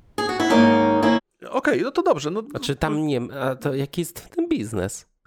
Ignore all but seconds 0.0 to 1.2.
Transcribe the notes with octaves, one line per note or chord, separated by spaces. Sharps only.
G#4
F#4
E4
G#2 D#3 A#3 C#4 D#4
D#3 A#3 C#4 E4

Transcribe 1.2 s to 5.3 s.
Okej, okay, no to dobrze. No... Znaczy tam nie, a to jaki jest ten biznes?